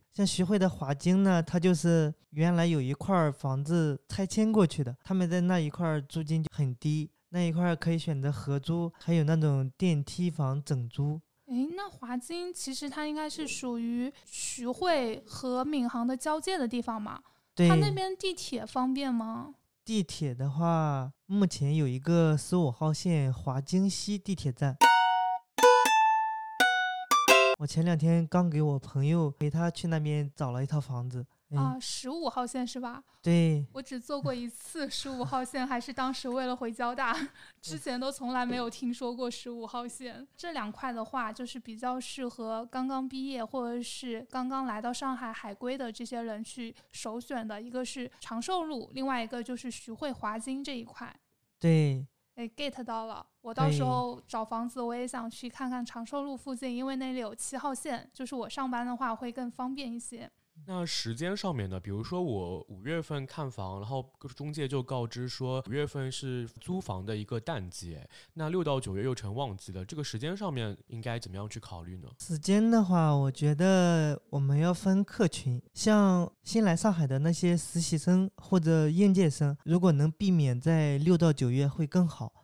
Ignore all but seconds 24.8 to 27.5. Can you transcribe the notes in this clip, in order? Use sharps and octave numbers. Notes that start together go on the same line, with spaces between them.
F#5 A#5
B4 A5
A5
F#5
D6
G4 C5 E5 F5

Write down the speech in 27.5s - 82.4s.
我前两天刚给我朋友陪他去那边找了一套房子啊，十五号线是吧？对，我只坐过一次十五号线，还是当时为了回交大，之前都从来没有听说过十五号线。这两块的话，就是比较适合刚刚毕业或者是刚刚来到上海海归的这些人去首选的。一个是长寿路，另外一个就是徐汇华金这一块。对。哎，get 到了！我到时候找房子，我也想去看看长寿路附近，因为那里有七号线，就是我上班的话会更方便一些。那时间上面呢？比如说我五月份看房，然后中介就告知说五月份是租房的一个淡季，那六到九月又成旺季了，这个时间上面应该怎么样去考虑呢？时间的话，我觉得我们要分客群，像新来上海的那些实习生或者应届生，如果能避免在六到九月会更好。